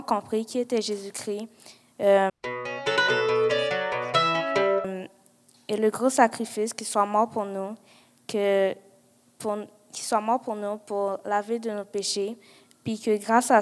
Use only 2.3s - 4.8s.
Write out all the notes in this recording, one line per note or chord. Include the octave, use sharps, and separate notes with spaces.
B2
C#4
F#3 A4
B4
B2 A4
B2
C#4 D5
F#3
B2
E3 E5
C#4
G3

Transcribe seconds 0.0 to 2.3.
compris qui était Jésus-Christ